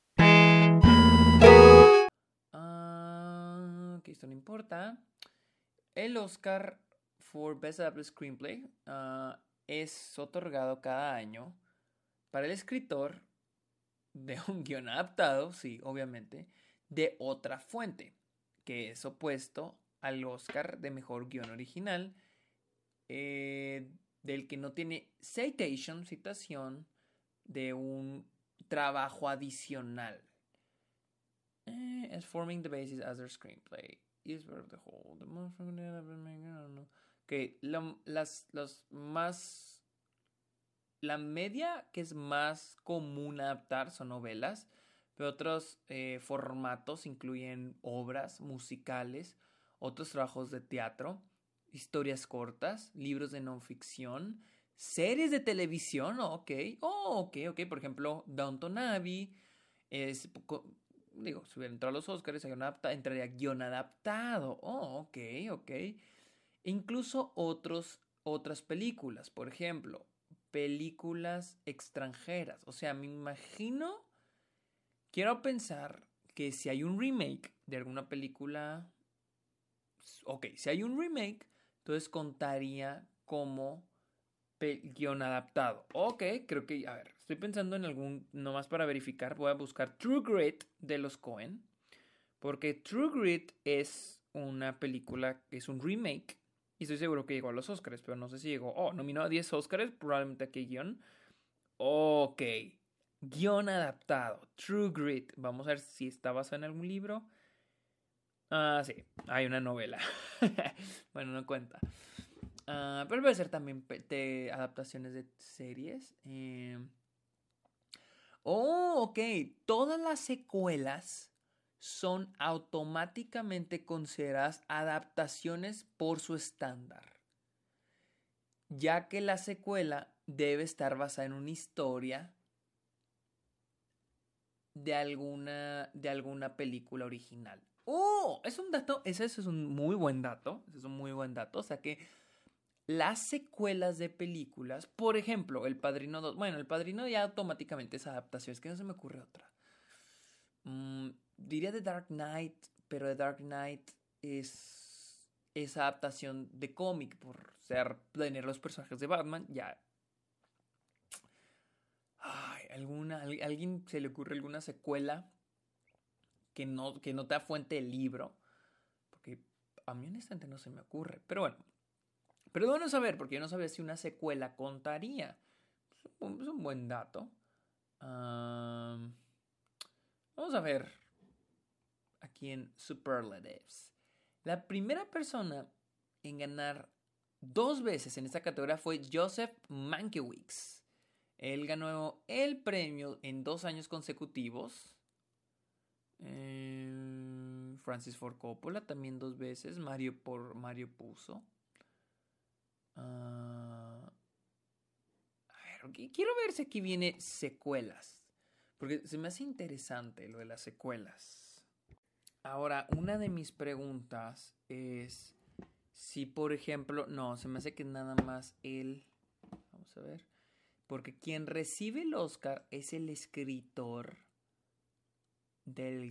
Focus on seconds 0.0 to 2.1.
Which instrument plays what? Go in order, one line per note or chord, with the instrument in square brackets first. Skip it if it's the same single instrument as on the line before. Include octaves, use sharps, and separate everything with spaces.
[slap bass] E3 [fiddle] G#3
[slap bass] E2 A3 A#3 [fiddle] B5
[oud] B3 A#4 E5 [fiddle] F#4 G#5 [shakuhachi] G#4